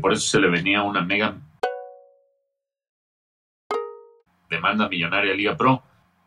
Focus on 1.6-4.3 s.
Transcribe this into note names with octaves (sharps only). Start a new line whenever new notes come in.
B4 C#5 F#5
G#4 A#4